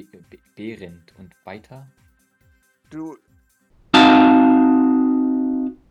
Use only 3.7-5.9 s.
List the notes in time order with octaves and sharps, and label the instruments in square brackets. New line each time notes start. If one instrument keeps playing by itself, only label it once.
[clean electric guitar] C4 D#4 F#4 F5 A5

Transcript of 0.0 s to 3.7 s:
Be Behrendt und weiter? Du,